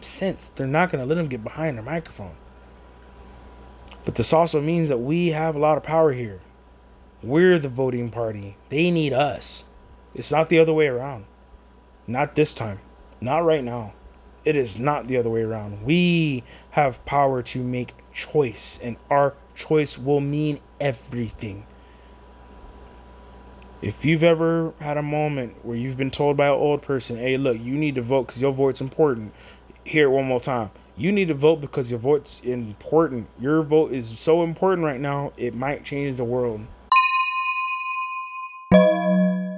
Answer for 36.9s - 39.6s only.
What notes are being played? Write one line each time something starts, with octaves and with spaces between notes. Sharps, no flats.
C6 D#7
F#3 D#5